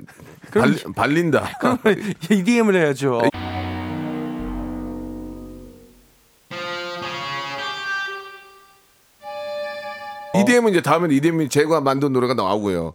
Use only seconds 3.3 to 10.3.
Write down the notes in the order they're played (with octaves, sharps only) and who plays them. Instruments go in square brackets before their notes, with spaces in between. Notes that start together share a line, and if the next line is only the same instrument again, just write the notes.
[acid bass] F#2 [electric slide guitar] B3 D#4 F#5
[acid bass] D#3
F#1
[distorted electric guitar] F3
C#4 G#4
G4
[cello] D5 [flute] G#5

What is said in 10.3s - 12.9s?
EDM은 이제 다음엔 EDM이 제가 만든 노래가 나오고요.